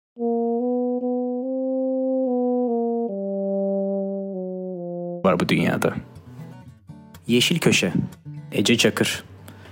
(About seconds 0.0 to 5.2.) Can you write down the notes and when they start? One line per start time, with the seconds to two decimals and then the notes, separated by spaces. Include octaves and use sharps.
0.19 A#3
0.60 B3
1.01 B3
1.42 C4
2.27 B3
2.68 A#3
3.08 G3
4.33 F#3
4.75 F3